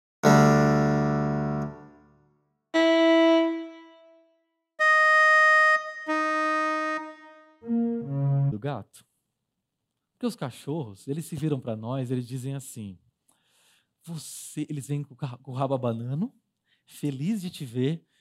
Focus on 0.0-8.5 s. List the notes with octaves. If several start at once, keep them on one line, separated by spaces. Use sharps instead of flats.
D2 D3 G3
E4
D#5
D#4
A#3
C#3